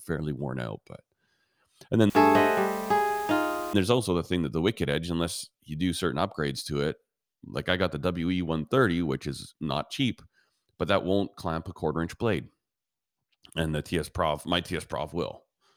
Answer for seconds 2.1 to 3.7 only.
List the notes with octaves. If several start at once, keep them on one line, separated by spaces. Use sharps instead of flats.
G2 A3 G#4 A4
C5 D#5 E5 F#5
G3
G#4
D#4 F4